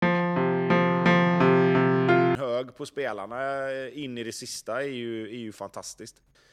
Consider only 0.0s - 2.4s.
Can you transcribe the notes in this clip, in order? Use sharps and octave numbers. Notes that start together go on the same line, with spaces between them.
F3
C3
F3
F3
C3
C3
F4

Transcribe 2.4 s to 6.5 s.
hög på spelarna eh, in i det sista är ju, är ju fantastiskt.